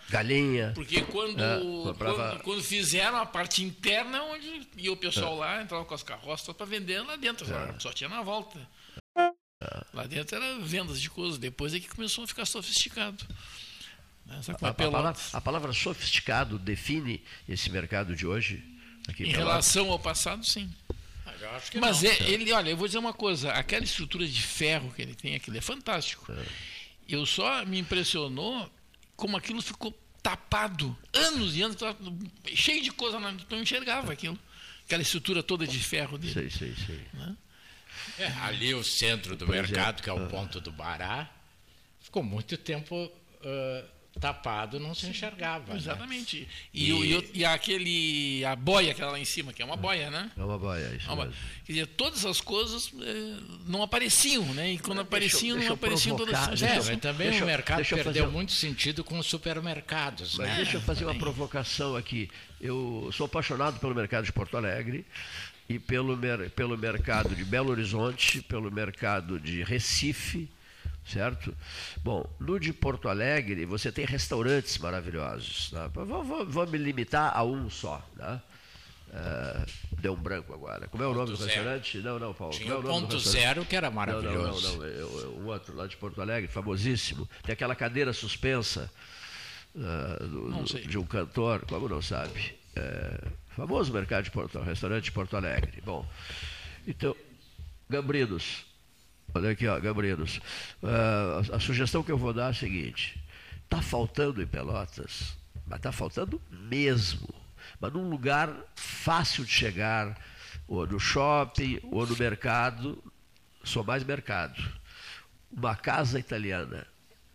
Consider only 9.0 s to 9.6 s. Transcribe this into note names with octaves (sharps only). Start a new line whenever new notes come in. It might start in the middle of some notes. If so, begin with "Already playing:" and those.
F4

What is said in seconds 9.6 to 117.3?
Lá dentro era vendas de coisas, depois é que começou a ficar sofisticado. Né? Que A, a palavra, a palavra sofisticado define esse mercado de hoje? Aqui em Pelotas? relação ao passado, sim. Ah, eu acho que Mas não. é, ele, olha, eu vou dizer uma coisa, aquela estrutura de ferro que ele tem, aquilo é fantástico. Eu só me impressionou como aquilo ficou tapado, anos e anos, cheio de coisa, eu não enxergava aquilo. Aquela estrutura toda de ferro dele. Sei, sei, sei. É, ali o centro do Pois é. mercado, que é o ponto do Bará, ficou muito tempo ah, tapado, não se enxergava. né? Exatamente. E, E- e o- e aquele. a boia, aquela lá em cima, que é uma boia, né? É uma boia, isso Uma- mesmo. quer dizer, todas as coisas eh, não apareciam, né? E quando apareciam, deixa não eu apareciam todas provocar, as deixa É, também deixa o mercado deixa eu perdeu fazer um- muito sentido com os supermercados. Mas né? deixa eu fazer uma provocação aqui. Eu sou apaixonado pelo mercado de Porto Alegre e pelo, mer- pelo mercado de Belo Horizonte, pelo mercado de Recife, certo? Bom, no de Porto Alegre você tem restaurantes maravilhosos. Tá? Vou, vou- vou me limitar a um só. Ah, deu um branco agora. Como é o nome do Ponto zero. restaurante? Não, não, Paulo. Tinha é o ponto zero, que era Não, não, maravilhoso. não, não. Eu- Um outro lá de Porto Alegre, famosíssimo. Tem aquela cadeira suspensa ah, do- Não de um cantor, como não sabe? É, famoso mercado de Porto restaurante de Porto Alegre. Bom, então, Gambrinos. Olha aqui, ó, Gambrinos. Ah, a, a sugestão que eu vou dar é a seguinte: está faltando em Pelotas, mas está faltando mesmo. Mas num lugar fácil de chegar, ou no shopping, ou no mercado, sou mais mercado. Uma casa italiana,